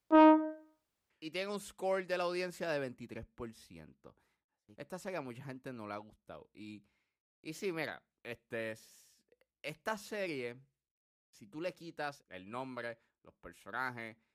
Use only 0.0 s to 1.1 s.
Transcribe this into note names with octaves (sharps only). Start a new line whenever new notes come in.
D#4